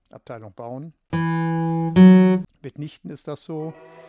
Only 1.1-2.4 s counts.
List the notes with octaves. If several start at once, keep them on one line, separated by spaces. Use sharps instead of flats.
E3
F#3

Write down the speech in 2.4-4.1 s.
Mitnichten ist das so.